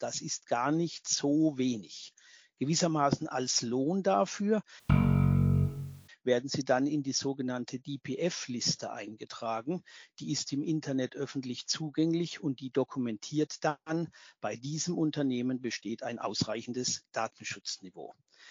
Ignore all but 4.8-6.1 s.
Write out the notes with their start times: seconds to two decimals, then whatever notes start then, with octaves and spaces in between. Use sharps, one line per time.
4.89 F#1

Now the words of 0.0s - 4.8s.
Das ist gar nicht so wenig. Gewissermaßen als Lohn dafür